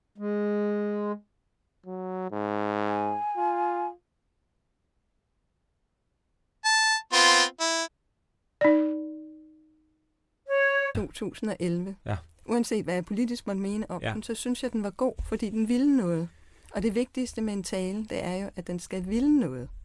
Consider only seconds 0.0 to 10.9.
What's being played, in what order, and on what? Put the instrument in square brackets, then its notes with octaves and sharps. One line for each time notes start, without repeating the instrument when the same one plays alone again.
[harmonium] G#3
[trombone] F#3
G#2
[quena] G#5
[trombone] F4
[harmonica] A5
B3 C4 F4
E4
[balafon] D#4 D5
[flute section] C#5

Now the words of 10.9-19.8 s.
2011, ja. uanset hvad jeg politisk måtte mene om ja. den, så synes jeg, den var god, fordi den ville noget. Og det vigtigste med en tale, det er jo, at den skal ville noget.